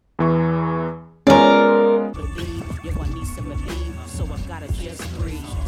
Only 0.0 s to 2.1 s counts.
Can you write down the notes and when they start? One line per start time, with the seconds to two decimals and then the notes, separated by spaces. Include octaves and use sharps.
0.19 E2 E3 C#6
1.27 G#3 B3 C#4 F4 A#4 D5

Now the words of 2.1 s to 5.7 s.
believe. Yo, I need some relief, so I gotta just breathe.